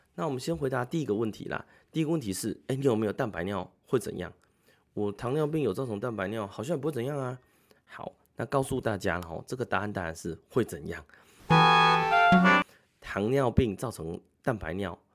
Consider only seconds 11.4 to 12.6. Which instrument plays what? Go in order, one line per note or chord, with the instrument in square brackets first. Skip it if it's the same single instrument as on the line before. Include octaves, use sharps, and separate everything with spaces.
[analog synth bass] E3 [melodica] B3 F#4 B4 [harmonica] G4 A4 [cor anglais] G#5
[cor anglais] F5 [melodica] G5
[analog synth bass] F#3 [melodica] C#4 F#4
[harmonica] G3 C4 C#5 [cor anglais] D4 [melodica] E4 A#4